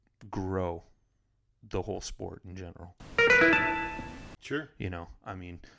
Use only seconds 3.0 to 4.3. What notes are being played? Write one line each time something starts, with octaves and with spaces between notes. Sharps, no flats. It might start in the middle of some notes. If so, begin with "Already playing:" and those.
A#4
B4
E4
A5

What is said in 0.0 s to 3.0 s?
grow the whole sport in general.